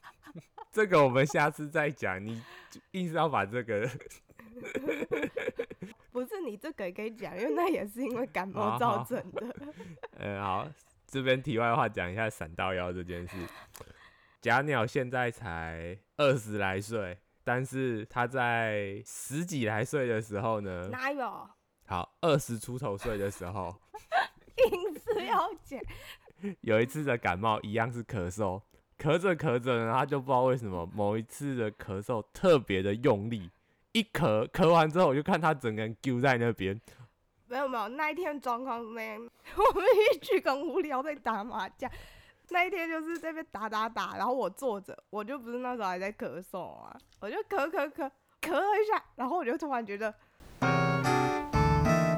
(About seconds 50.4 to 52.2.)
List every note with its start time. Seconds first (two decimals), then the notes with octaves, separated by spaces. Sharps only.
50.62 E2 C3 C4 A#4 C#5
51.04 G3 D4 F#4 G#4
51.53 G#1 D2 D3 E3 A3 A4
51.85 D#3 E3 A3 A#3 E5